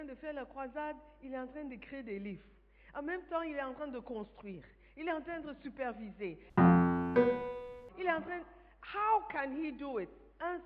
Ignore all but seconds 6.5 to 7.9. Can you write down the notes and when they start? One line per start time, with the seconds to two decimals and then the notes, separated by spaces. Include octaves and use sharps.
6.58 F2
7.16 B3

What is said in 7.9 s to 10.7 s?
Il est en train... How can he do it un